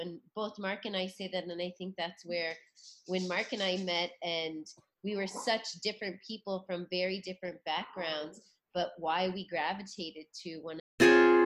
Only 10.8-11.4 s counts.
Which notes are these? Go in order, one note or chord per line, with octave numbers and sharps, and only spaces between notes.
C4 F4 G#4 C#5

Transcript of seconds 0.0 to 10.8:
And both Mark and I say that, and I think that's where when Mark and I met, and we were such different people from very different backgrounds, but why we gravitated to one